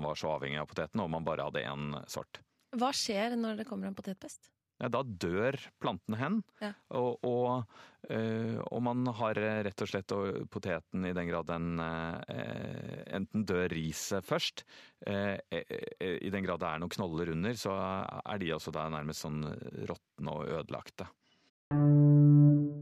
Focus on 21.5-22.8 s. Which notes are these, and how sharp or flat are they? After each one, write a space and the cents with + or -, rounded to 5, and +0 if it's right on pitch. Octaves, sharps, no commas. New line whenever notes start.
D3 -10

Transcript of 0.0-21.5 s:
var så avhengig av poteten, og man bare hadde én sort. Hva skjer når det kommer en potetpest? Ja, da dør plantene hen. Ja. Og, og, øh, og, man har rett og slett poteten i den grad den øh, enten dør riset først, i den grad det er noen knoller under, så er de også da nærmest sånn råtne og ødelagte.